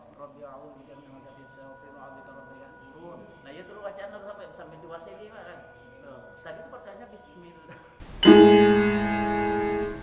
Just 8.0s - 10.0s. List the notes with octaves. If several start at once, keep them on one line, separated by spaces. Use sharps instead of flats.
A2 G#3 F#7